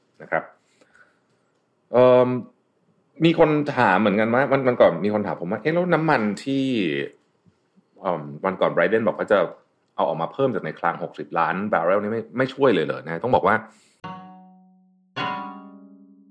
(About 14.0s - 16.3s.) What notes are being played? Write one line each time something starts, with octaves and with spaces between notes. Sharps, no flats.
F#3
G3 G#3 C#4 F#4 C#5 D5